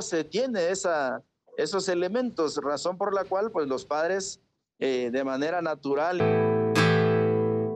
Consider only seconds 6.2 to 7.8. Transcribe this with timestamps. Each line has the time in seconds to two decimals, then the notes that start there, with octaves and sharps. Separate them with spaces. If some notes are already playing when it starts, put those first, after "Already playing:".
Already playing: A2 E3 B3 E4 G4
6.75 A2 E3 B3 E4 G4